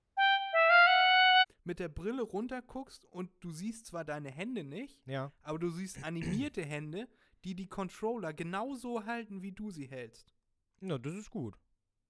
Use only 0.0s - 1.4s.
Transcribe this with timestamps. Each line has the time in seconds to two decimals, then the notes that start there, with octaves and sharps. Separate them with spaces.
0.17 G5
0.53 E5
0.70 F5
0.87 F#5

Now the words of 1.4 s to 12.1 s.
mit der Brille runterguckst und du siehst zwar deine Hände nicht, Ja. aber du siehst animierte Hände, die die Controller genauso halten, wie du sie hältst. Ja, das ist gut.